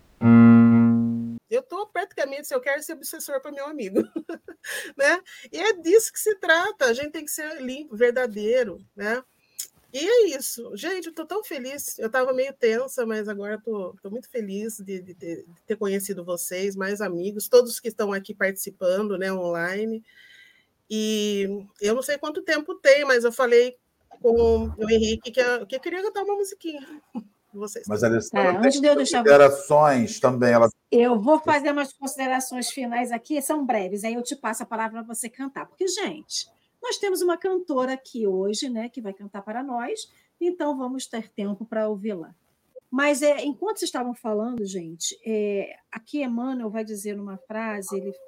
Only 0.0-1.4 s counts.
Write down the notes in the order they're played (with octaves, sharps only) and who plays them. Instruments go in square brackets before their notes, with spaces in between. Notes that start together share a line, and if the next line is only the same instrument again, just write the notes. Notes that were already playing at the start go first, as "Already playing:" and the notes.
[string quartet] A#2